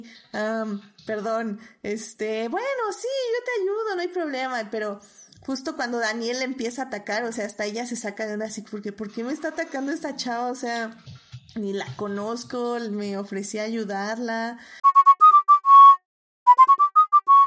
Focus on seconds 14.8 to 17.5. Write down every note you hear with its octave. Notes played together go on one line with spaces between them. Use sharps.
C#6
C#6
C#6
D#6
D6
D6
C#6
B5
C6
C#6
D6
D#6
D6
C#6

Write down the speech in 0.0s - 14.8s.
um, perdón, este, bueno, sí, yo te ayudo, no hay problema, pero justo cuando Daniel empieza a atacar, o sea, hasta ella se saca de una así, porque ¿por qué me está atacando esta chava? O sea, ni la conozco, me ofrecí a ayudarla